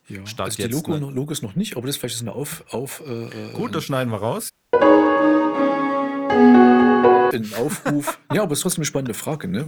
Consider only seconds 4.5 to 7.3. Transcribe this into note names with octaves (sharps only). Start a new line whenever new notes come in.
B4
D#4 G#4 C#5
D#4
C#4
B3 G#4
F#4
G#4
F#4 B4